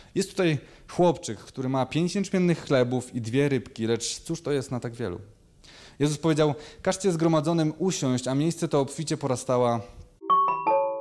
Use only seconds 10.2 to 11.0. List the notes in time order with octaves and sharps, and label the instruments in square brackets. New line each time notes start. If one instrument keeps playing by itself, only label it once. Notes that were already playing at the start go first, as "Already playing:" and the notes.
Already playing: [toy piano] E4 G4
C#6
B5
E4 A4 C#5 A5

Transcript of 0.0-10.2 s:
Jest tutaj chłopczyk, który ma pięć jęczmiennych chlebów i dwie rybki, lecz cóż to jest na tak wielu? Jezus powiedział, każcie zgromadzonym usiąść, a miejsce to obficie porastała